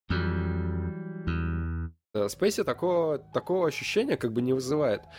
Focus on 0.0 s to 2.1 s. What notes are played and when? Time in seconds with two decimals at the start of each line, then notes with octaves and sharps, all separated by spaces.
0.10 F2 E3 F#3 G3
1.27 E2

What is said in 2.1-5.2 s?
э, Спейси такого, такого ощущения как бы не вызывает.